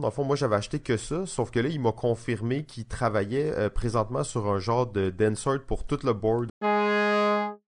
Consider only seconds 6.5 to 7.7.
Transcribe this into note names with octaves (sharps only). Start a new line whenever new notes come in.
G#3 G#4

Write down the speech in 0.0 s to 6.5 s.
dans le fond, moi j'avais acheté que ça, sauf que là, il m'a confirmé qu'il travaillait présentement sur un genre de d'insert pour tout le board